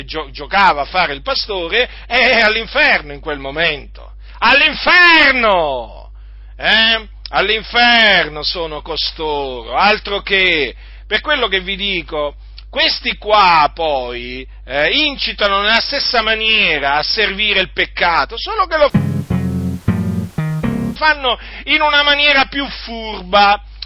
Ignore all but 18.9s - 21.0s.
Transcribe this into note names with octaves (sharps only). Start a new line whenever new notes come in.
G2 C#3 E3 G#3
F2 C3 F#3
F#2 A2 F3 G3
D#3
E1 C2 A#3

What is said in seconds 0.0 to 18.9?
gio, giocava a fare il pastore, è all'inferno in quel momento. All'inferno! Eh? All'inferno sono costoro, altro che, per quello che vi dico, questi qua poi eh, incitano nella stessa maniera a servire il peccato, solo che lo